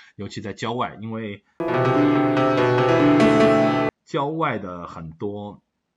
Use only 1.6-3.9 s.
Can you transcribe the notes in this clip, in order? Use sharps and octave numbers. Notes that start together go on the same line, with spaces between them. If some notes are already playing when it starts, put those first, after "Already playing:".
Already playing: E3 F3
B2
C3
C3
D3
C3
C3
B2
C3
E3
D3
A3
A3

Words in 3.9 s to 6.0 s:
郊外的很多